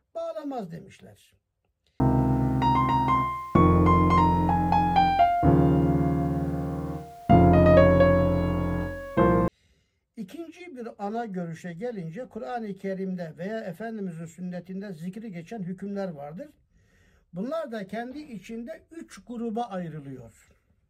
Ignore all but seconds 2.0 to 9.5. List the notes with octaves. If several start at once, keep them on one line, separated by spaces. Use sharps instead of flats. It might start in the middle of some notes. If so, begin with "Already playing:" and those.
Already playing: C#2 C3 D#3
A#5
C6
A#5
C6
F1 F2 D#3 C#6
C6
C6
A#5
G#5
G#5
G5
F5
D#2 C#3 F3
F1 F2 C#3 F3 F5
D#5
D#5
C#5
C#5
C2 A#2 F3 C5